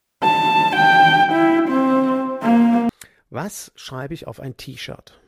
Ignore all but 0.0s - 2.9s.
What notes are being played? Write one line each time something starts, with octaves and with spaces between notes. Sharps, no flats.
A5
G5
E4
C4
A#3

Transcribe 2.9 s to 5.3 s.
was schreibe ich auf ein T-Shirt?